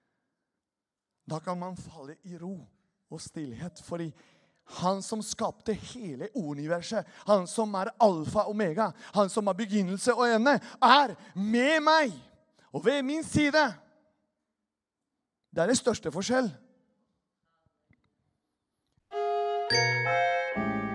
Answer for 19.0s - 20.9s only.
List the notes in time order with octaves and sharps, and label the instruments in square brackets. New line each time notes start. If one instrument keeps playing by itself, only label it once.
[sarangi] G#4 [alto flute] F5
[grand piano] B2 B4 [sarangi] A#4 [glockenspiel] G#6 A#6 C#7
[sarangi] C5 [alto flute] F5 [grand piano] G#5 E6 A6
[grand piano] A1 G#3 E5 [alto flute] C#4 [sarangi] G4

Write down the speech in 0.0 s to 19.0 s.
Da kan man falle i ro og stillhet. Fordi han som skapte hele universet, han som er alfa og omega, han som har begynnelse og ende, er med meg og ved min side. Det er det største forskjell.